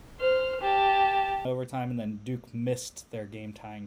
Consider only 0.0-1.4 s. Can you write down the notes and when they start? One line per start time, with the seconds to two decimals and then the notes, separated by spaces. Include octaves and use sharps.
0.19 C5 F6
0.61 G4 A5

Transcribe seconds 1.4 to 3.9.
overtime, and then Duke missed their game tying